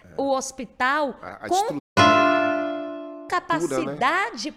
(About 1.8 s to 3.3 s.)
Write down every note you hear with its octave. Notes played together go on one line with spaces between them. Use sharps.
D4 F4 E5